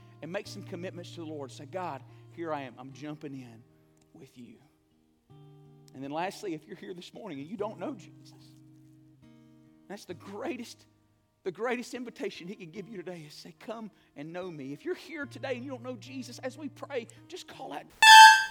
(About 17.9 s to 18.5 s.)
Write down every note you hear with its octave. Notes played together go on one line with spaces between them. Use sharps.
A5 G6 G#6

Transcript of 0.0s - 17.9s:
and make some commitments to the Lord. Say, God, here I am. I'm jumping in with you. And then lastly, if you're here this morning and you don't know Jesus, that's the greatest, the greatest invitation he can give you today is say, Come and know me. If you're here today and you don't know Jesus, as we pray, just call out